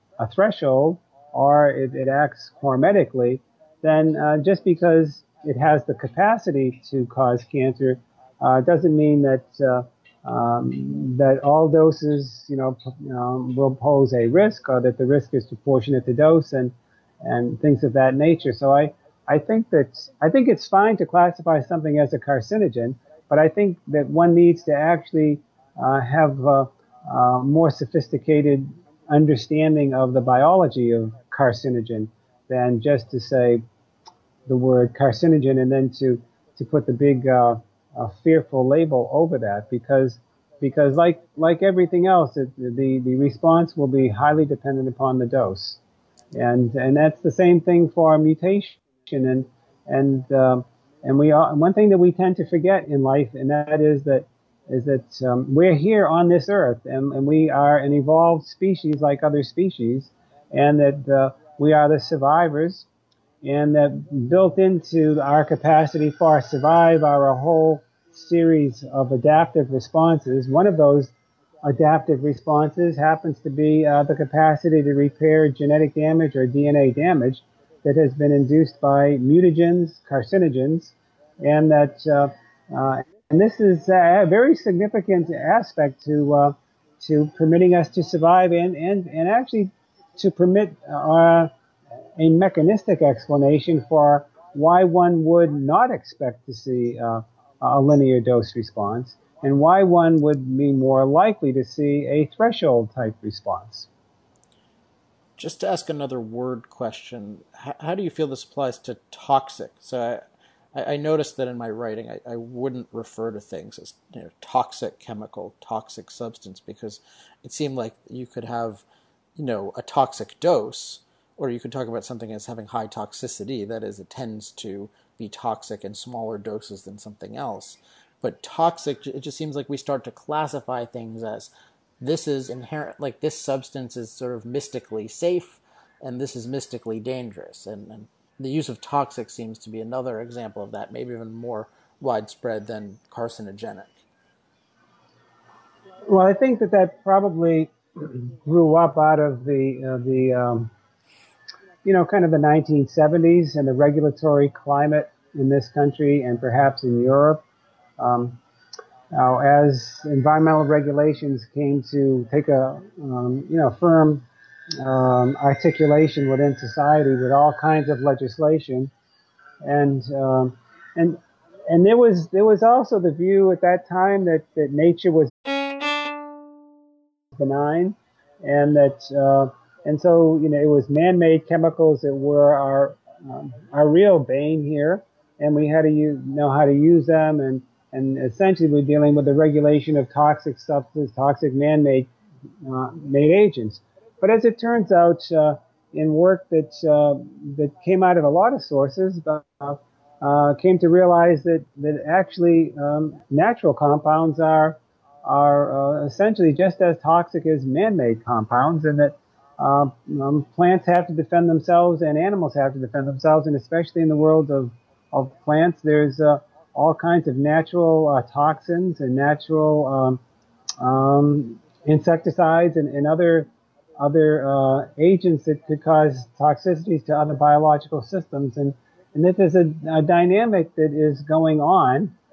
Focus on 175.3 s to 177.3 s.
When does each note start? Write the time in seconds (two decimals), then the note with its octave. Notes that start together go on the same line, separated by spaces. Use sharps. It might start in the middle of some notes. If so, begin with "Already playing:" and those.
175.45 C#4
175.81 D4